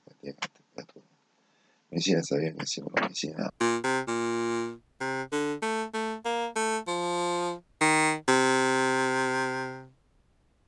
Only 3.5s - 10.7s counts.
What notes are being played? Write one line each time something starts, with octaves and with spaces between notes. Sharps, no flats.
A#2
C3
A#2
C3
D3
A3
A3
A#3
A3
F3
D#3
C3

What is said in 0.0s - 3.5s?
cardíacas, la temperatura. Medicina sabía que si una medicina